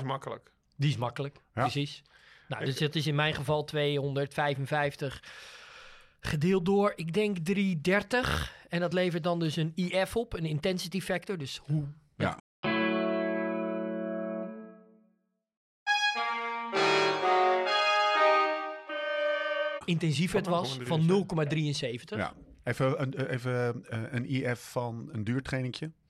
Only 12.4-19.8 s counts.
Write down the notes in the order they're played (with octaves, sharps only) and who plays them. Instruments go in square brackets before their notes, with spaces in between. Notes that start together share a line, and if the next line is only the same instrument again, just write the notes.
[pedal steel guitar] F#3 A3 E4
[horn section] G#5
A#3
A2 D#3 G3 F#4 G4 G#5
F#3 G#3 A#3
D#4 G#4 F5 G#5
D#4 G4
[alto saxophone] D#4 [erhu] D5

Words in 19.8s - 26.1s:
intensief het was, van 0,73. Ja. Even, een, even eh, een IF van een duurtrainingje.